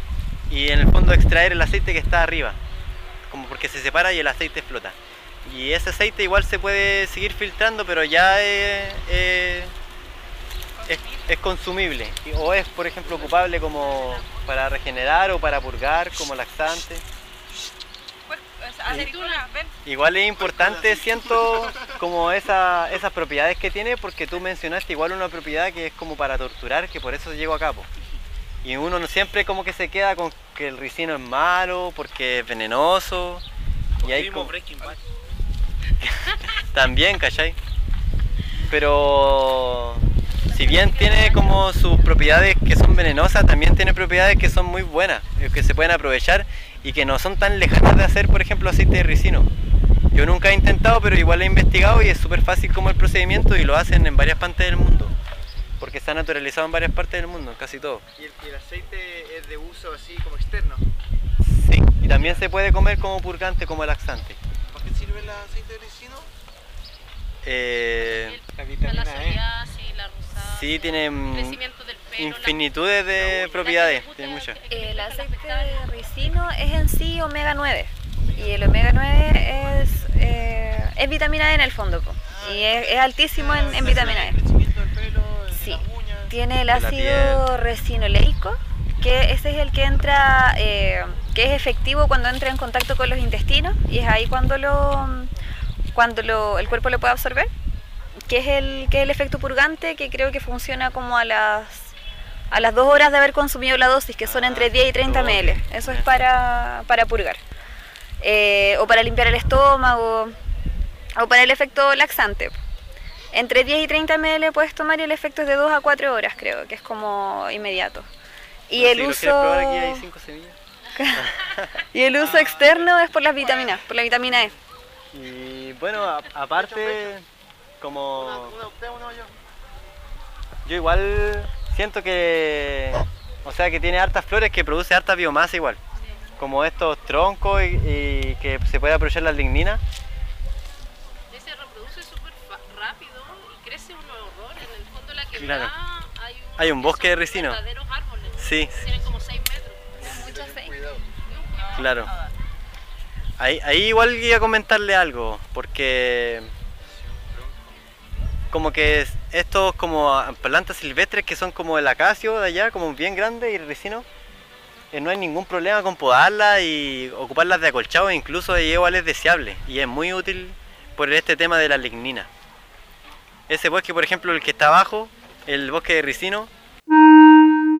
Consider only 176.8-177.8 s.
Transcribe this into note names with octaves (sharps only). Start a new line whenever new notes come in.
D#4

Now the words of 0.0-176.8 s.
y en el fondo extraer el aceite que está arriba. Como porque se separa y el aceite flota. Y ese aceite igual se puede seguir filtrando, pero ya es, es- es- es consumible. O es, por ejemplo, ocupable como para regenerar o para purgar, como laxante. Pues, aceituna, ven. Igual es importante, siento, como esa, esas propiedades que tiene, porque tú mencionaste igual una propiedad que es como para torturar, que por eso llego a cabo. Y uno no siempre como que se queda con que el ricino es malo, porque es venenoso. Y hay como- Breaking Bad. también, ¿cachai? Pero si bien tiene como sus propiedades que son venenosas, también tiene propiedades que son muy buenas, eh, que se pueden aprovechar y que no son tan lejanas de hacer, por ejemplo, aceite de ricino. Yo nunca he intentado, pero igual he investigado y es súper fácil como el procedimiento y lo hacen en varias partes del mundo. Porque está naturalizado en varias partes del mundo, casi todo. Y el, y el aceite es de uso así como externo. Sí, y también se puede comer como purgante, como laxante. ¿Para qué sirve el aceite de ricino? Eh, La Para la vitamina E. psoriasis, la rosada. sí, tiene... mm, Crecimiento del pelo. infinitudes de propiedades, tiene muchas. El aceite de ricino es en sí omega 9 y el omega 9 es, eh, es vitamina E en el fondo po. y es, es altísimo en, en vitamina E. Sí, tiene el la ácido resinoleico que ese es el que entra, eh, que es efectivo cuando entra en contacto con los intestinos y es ahí cuando lo, cuando lo, el cuerpo lo puede absorber, que es el que es el efecto purgante que creo que funciona como a las a las dos horas de haber consumido la dosis, que son entre 10 y 30 ml. Eso es para, para purgar. Eh, o para limpiar el estómago, o para el efecto laxante. Entre 10 y 30 ml puedes tomar y el efecto es de 2 a 4 horas, creo, que es como inmediato. Y el uso... quieres probar, aquí hay cinco semillas. y el uso externo es por las vitaminas, por la vitamina E. Y bueno, a- aparte, como. Yo igual siento que. O sea, que tiene hartas flores que produce harta biomasa igual. Como estos troncos y, y que se puede aprovechar la lignina. Se reproduce súper rápido y crece un horror. En el fondo de la Claro. quebrada hay un Hay un bosque de ricino. Sí, Tienen como 6 metros. Mucho claro. Ahí, ahí igual iba a comentarle algo, porque como que es- estos como plantas silvestres que son como el acacio de allá, como bien grande y el ricino, eh, no hay ningún problema con podarlas y ocuparlas de acolchado, incluso igual es deseable y es muy útil por este tema de la lignina. Ese bosque, por ejemplo, el que está abajo, el bosque de ricino,